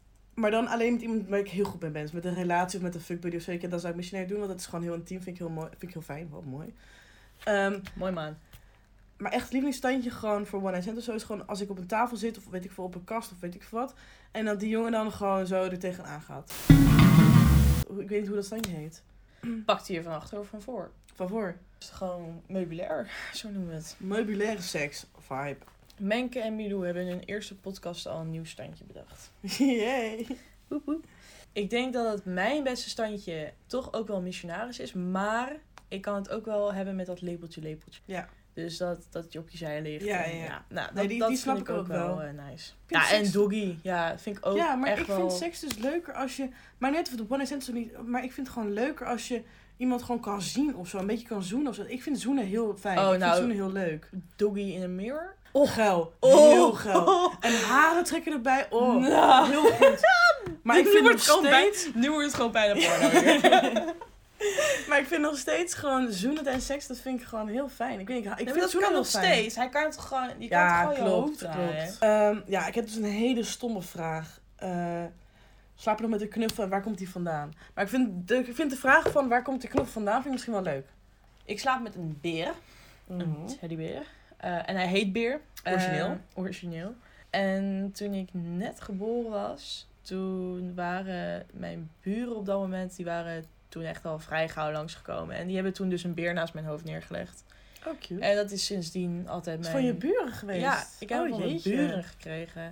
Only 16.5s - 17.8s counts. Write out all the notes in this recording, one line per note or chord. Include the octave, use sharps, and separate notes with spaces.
D#1 D#3 C#4
A1 D3
C3 F3 F#3 G#3
D#3 E3 G#3 A3
A#2 D#3 F#3
C#2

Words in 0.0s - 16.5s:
Maar dan alleen met iemand waar ik heel goed mee ben. Dus met een relatie of met een fuckbuddy of zo. Ja, dan zou ik missionary doen, want dat is gewoon heel intiem. Vind ik heel, mooi, vind ik heel fijn. Wel mooi. Ehm, Mooi man. Maar echt lievelingsstandje gewoon voor one night stand of zo. Is gewoon als ik op een tafel zit of weet ik veel op een kast of weet ik veel wat. En dat die jongen dan gewoon zo er tegenaan gaat.